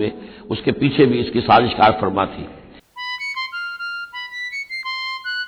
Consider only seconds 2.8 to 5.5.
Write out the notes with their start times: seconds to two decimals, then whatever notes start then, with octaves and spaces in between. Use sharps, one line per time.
2.96 B5
3.19 C#7
3.36 C6
3.52 F6
3.79 F6
4.13 B5
4.31 B6
4.52 C#7
4.70 C7
4.84 C6
5.24 F#6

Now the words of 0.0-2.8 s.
में, उसके पीछे भी इसकी साजिश कार फरमा थी।